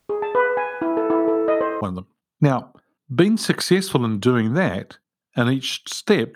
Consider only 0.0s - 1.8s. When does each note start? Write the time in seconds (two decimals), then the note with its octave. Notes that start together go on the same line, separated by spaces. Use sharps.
0.09 G#4
0.22 A5
0.35 B4
0.57 G#5
0.82 E4
0.97 A4
1.10 E4
1.28 A4
1.48 D#5
1.61 C5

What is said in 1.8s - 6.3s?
one of them. Now, being successful in doing that and each step